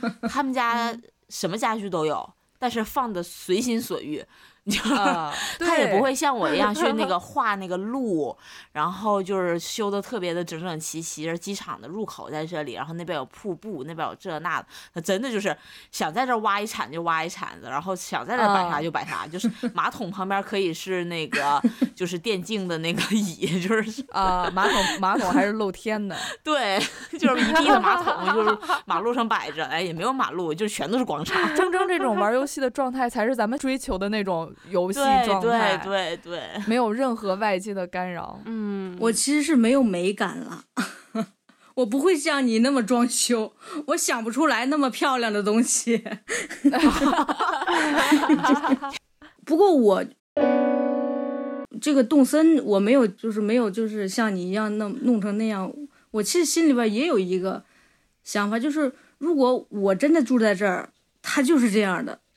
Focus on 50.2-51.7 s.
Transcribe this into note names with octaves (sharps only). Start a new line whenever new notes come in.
B3 C#4 D4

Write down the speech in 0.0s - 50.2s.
他们家什么家具都有，但是放的随心所欲，就啊， 他也不会像我一样去那个 画那个路，然后就是修的特别的整整齐齐。机场的入口在这里，然后那边有瀑布，那边有这那的，他真的就是想在这儿挖一铲就挖一铲子，然后想在这儿摆啥就摆啥，就是马桶旁边可以是那个就是电竞的那个椅，就是啊，马桶马桶还是露天的。对，就是一地的马桶，就是马路上摆着，哎，也没有马路，就全都是广场。铮铮这种玩游戏的状态，才是咱们追求的那种游戏对状态，对对对，没有任何外界的干扰。嗯，我其实是没有美感了，我不会像你那么装修，我想不出来那么漂亮的东西。不过我